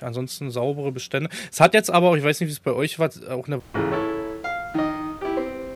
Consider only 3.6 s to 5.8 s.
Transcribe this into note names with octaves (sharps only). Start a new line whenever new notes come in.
A1 C#3 E3
E4 A4 C#5
F5
D#3 D#5
E4 G4
C4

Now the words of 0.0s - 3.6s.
Ansonsten saubere Bestände. Es hat jetzt aber, auch, ich weiß nicht, wie es bei euch war, auch eine